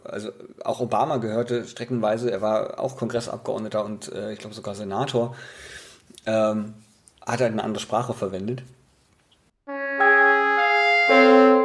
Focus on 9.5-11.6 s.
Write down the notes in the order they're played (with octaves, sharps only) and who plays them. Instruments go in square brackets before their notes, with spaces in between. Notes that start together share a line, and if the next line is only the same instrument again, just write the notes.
[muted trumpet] C#4
[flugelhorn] G#4 [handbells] G5 E6 G#6
[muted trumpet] F5
[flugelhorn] C4 [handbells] A4 C#5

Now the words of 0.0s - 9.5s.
Also auch Obama gehörte streckenweise, er war auch Kongressabgeordneter und äh, ich glaube sogar Senator ähm, hat halt eine andere Sprache verwendet.